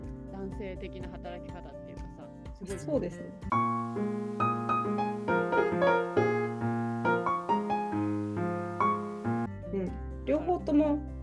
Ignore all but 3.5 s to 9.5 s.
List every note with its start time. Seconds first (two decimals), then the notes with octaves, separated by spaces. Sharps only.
3.52 A#2 C#6
3.96 G#3
4.40 A#2 D#6
4.69 D#6
4.85 G#3
4.98 G#5
5.28 F3 A#4
5.52 A#4
5.57 G#4
5.72 F3
5.82 C#5
5.87 A#4
6.16 A#2 G#4
6.61 A#2
7.04 F3 A#4
7.26 C#6
7.49 G#3 A#5
7.70 G#5
7.92 G#2
8.37 F3
8.80 G#3 C#6
9.24 A#2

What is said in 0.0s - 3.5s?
男性的な働き方っていうかさすごいそうですね、